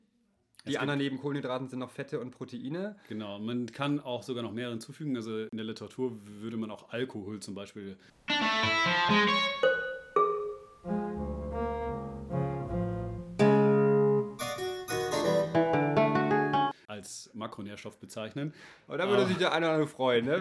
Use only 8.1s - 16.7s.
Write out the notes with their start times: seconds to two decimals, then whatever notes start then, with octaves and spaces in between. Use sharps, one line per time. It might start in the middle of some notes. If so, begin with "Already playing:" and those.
8.30 D4
8.41 A3
8.63 E4
8.86 F3
9.10 G#3
9.28 C#5
9.63 C5
10.16 G#4
10.84 F3 G#3
11.16 D2
11.52 A#3
11.85 C#2
12.29 C#3 F3
12.64 A1 F3
13.39 C#3 G#3
14.39 D5 D#5 F5 F#5 C#6 D6
14.58 F#4
14.88 D#2 F#4 F#5 D#6
15.11 A3 D4 D#4 F4 G#4
15.23 E2 E3 G3
15.55 E3
15.73 D3
15.97 A3
16.15 F#4
16.31 G#4
16.53 C#4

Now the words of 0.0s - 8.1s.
die anderen neben Kohlenhydraten sind noch Fette und Proteine. Genau, man kann auch sogar noch mehr hinzufügen. Also in der Literatur würde man auch Alkohol zum Beispiel